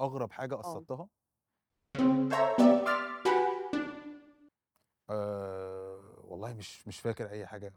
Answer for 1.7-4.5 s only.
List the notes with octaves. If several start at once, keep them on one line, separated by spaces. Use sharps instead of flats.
C#3 C4
A4 C5 C#5 E5 A#5
B3 G4 D5 E5
C6 D6 E6 F6 A6 B6
F#4 G4 B4 F#5 G#5 B5
D4